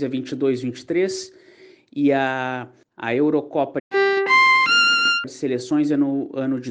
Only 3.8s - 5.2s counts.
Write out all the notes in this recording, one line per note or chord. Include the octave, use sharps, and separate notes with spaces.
G4
C6
F6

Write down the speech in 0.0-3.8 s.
é 22-23 e a a Eurocopa